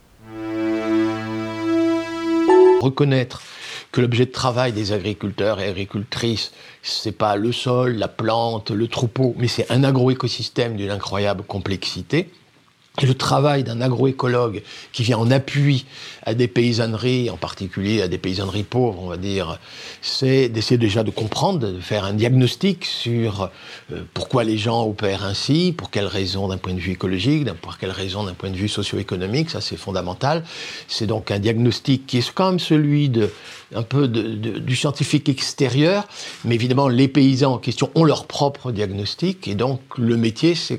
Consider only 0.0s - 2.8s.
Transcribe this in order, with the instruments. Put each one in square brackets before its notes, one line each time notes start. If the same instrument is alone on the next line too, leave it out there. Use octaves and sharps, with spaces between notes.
[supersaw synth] A2 E4
E4
[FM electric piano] F#4 A5